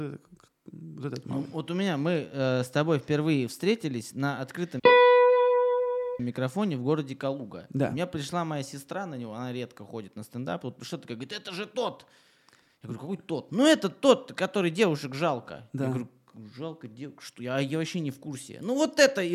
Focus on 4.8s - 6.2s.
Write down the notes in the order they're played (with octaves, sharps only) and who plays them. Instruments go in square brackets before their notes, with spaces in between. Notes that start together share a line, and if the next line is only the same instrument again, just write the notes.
[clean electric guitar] B4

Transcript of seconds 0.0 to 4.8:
это, вот этот Ну, малый». вот у меня, мы э, с тобой впервые встретились на открытом